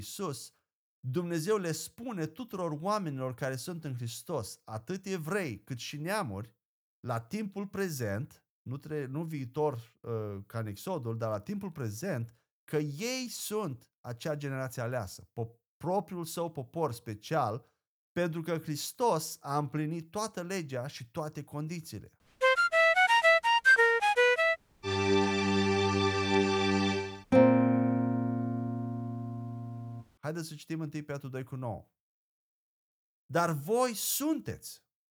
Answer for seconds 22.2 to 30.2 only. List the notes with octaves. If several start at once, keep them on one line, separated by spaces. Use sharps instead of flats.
C5
F6
E5
F#5
A#5
E5
A#5
G6
A#4
G#5
B4
E5
G2 G4 A5 D6
A#2 C4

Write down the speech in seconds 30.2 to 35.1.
Haideți să citim 1 Petru 2 cu 9. Dar voi sunteți,